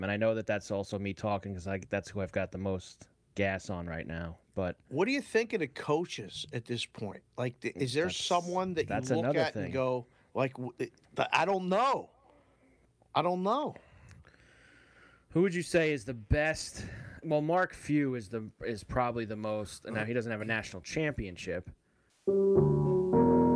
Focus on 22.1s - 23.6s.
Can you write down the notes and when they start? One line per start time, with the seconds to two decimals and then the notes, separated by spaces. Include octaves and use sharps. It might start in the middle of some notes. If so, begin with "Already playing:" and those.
22.27 G3
22.55 D2
22.85 F#3
23.13 E1